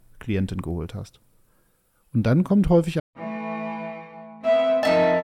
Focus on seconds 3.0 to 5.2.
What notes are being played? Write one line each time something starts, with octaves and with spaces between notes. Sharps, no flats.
E3 A3
B3 C4 E5
F2 D#4 A#4 D#5 E5 A5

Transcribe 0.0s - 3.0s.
Klientin geholt hast? Und dann kommt häufig